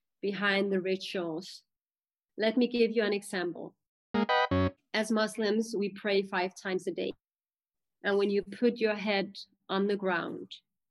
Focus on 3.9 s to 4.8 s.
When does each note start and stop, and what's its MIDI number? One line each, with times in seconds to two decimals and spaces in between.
4.14 4.23 56
4.14 4.23 58
4.29 4.45 71
4.29 4.45 75
4.29 4.45 78
4.29 4.45 79
4.29 4.45 83
4.51 4.67 42
4.51 4.67 61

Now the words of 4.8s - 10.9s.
As Muslims, we pray five times a day. And when you put your head on the ground